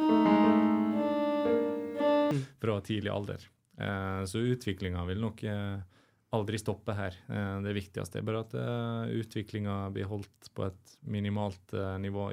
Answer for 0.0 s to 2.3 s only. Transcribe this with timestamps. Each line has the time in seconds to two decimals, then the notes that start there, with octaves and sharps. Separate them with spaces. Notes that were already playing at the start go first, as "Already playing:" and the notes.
Already playing: D#4
0.09 A3
0.26 G#3
0.44 A3
0.94 D4
1.45 A#3
1.96 D4